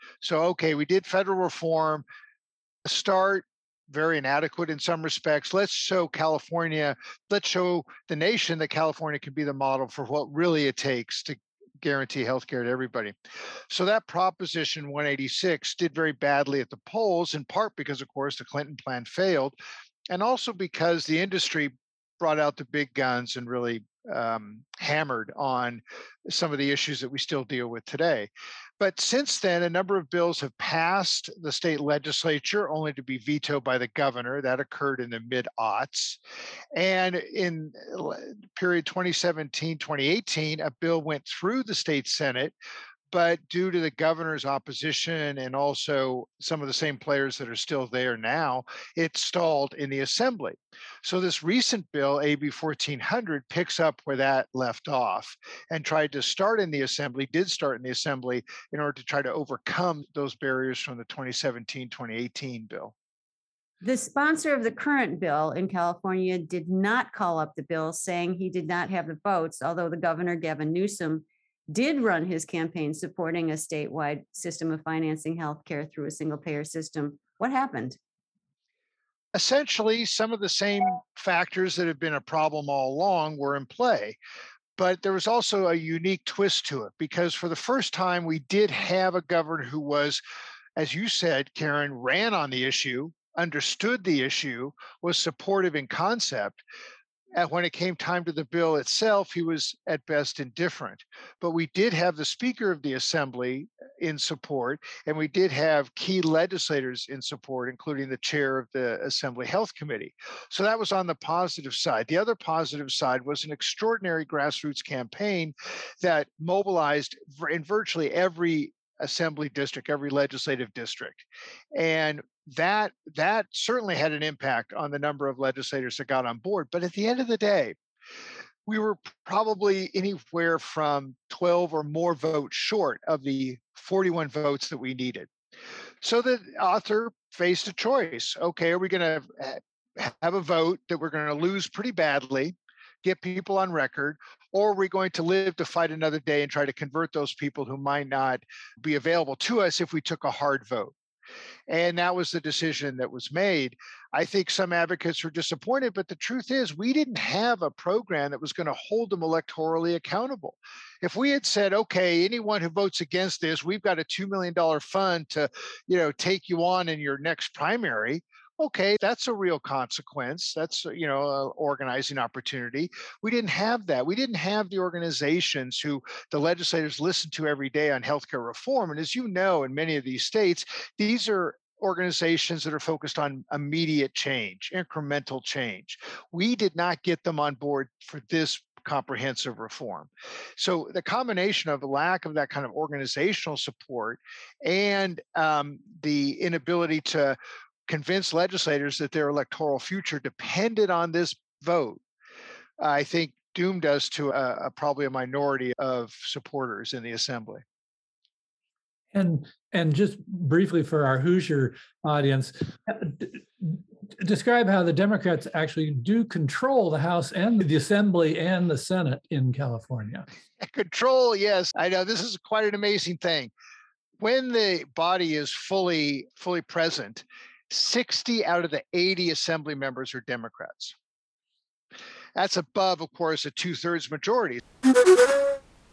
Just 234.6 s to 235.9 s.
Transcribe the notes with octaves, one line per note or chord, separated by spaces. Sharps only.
C4
B4
F#4
B4
C#5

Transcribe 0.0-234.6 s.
So, okay, we did federal reform, start very inadequate in some respects. Let's show California, let's show the nation that California can be the model for what really it takes to guarantee health care to everybody. So that Proposition 186 did very badly at the polls, in part because, of course, the Clinton plan failed, and also because the industry brought out the big guns and really um, hammered on some of the issues that we still deal with today. But since then, a number of bills have passed the state legislature only to be vetoed by the governor. That occurred in the mid aughts. And in uh, period 2017 2018, a bill went through the state Senate but due to the governor's opposition and also some of the same players that are still there now, it stalled in the assembly. So, this recent bill, AB 1400, picks up where that left off and tried to start in the assembly, did start in the assembly in order to try to overcome those barriers from the 2017 2018 bill. The sponsor of the current bill in California did not call up the bill, saying he did not have the votes, although the governor, Gavin Newsom, did run his campaign supporting a statewide system of financing healthcare through a single payer system. What happened? Essentially, some of the same factors that have been a problem all along were in play. But there was also a unique twist to it because for the first time, we did have a governor who was, as you said, Karen, ran on the issue, understood the issue, was supportive in concept, and when it came time to the bill itself, he was at best indifferent. But we did have the Speaker of the Assembly uh, in support, and we did have key legislators in support, including the chair of the Assembly Health Committee. So that was on the positive side. The other positive side was an extraordinary grassroots campaign that mobilized in virtually every assembly district, every legislative district. And that that certainly had an impact on the number of legislators that got on board. But at the end of the day, we were probably anywhere from 12 or more votes short of the 41 votes that we needed. So the author faced a choice. Okay, are we going to have a vote that we're going to lose pretty badly, get people on record, or are we going to live to fight another day and try to convert those people who might not be available to us if we took a hard vote? And that was the decision that was made. I think some advocates were disappointed, but the truth is, we didn't have a program that was going to hold them electorally accountable. If we had said, okay, anyone who votes against this, we've got a $2 million fund to, you know, take you on in your next primary, okay that's a real consequence that's you know an organizing opportunity we didn't have that we didn't have the organizations who the legislators listen to every day on healthcare reform and as you know in many of these states these are organizations that are focused on immediate change incremental change we did not get them on board for this comprehensive reform. So the combination of lack of that kind of organizational support and um, the inability to convince legislators that their electoral future depended on this vote, I think doomed us to a, a, probably a minority of supporters in the assembly. And and just briefly for our Hoosier audience, uh, describe how the Democrats actually do control the House and the Assembly and the Senate in California. Control, yes, I know this is quite an amazing thing. When the body is fully fully present, 60 out of the 80 assembly members are Democrats. That's above, of course, a two thirds majority.